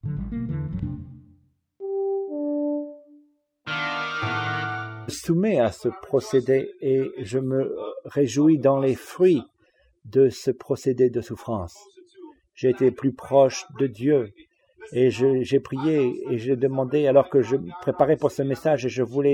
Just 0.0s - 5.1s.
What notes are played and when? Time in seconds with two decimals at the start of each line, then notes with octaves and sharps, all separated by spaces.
0.03 A2 D3 F#3
0.17 A1 G3
0.32 B2 A#3
0.49 E2 D3 E3
0.71 D#1 C2 F#2 F#3
0.82 F2 C3 A3 D4
1.81 G4
2.30 D4
3.67 D#3 B3 D4 F4 D6 F6
4.22 A2 B3 F#5